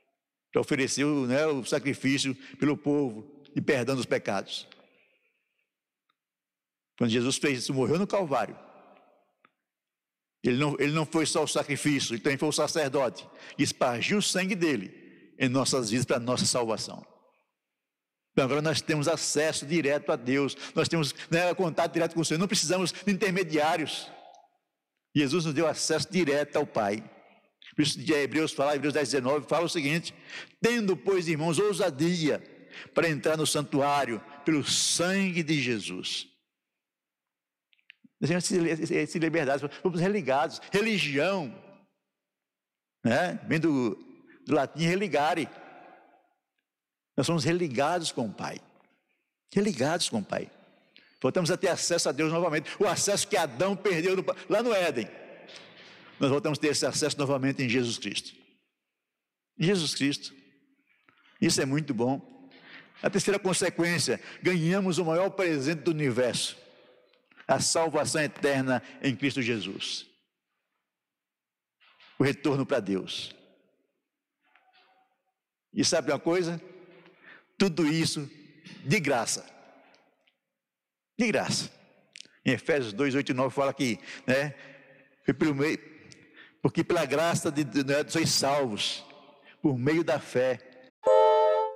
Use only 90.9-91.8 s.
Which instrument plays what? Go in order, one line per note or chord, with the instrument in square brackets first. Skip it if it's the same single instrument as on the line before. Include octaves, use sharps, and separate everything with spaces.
[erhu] A4 [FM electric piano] C5 [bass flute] D#5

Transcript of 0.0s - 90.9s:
para oferecer né, o sacrifício pelo povo e perdão dos pecados. Quando Jesus fez isso, morreu no Calvário. Ele não, ele não foi só o sacrifício, ele também foi o sacerdote, que espargiu o sangue dele em nossas vidas para nossa salvação. Então agora nós temos acesso direto a Deus, nós temos né, contato direto com o Senhor, não precisamos de intermediários. Jesus nos deu acesso direto ao Pai. Por isso, de Hebreus fala, Hebreus 10, 19, fala o seguinte: tendo, pois, irmãos, ousadia para entrar no santuário pelo sangue de Jesus. Deixamos se liberdade, fomos religados, religião, né? vem do, do latim religare. Nós somos religados com o Pai, religados com o Pai. Voltamos a ter acesso a Deus novamente, o acesso que Adão perdeu no, lá no Éden. Nós voltamos a ter esse acesso novamente em Jesus Cristo. Jesus Cristo. Isso é muito bom. A terceira consequência, ganhamos o maior presente do universo a salvação eterna em Cristo Jesus. O retorno para Deus. E sabe uma coisa? Tudo isso de graça. De graça. Em Efésios 2, 8 e 9 fala que, né? Porque pela graça de, de, de, sois salvos, por meio da fé.